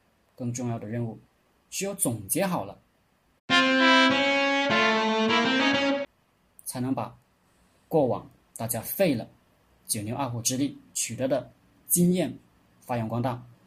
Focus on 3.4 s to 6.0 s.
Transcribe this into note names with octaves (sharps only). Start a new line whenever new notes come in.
C4 F4
E4
C#4
A3 F4
A#3 E4
C4
C#4 D#4
C#4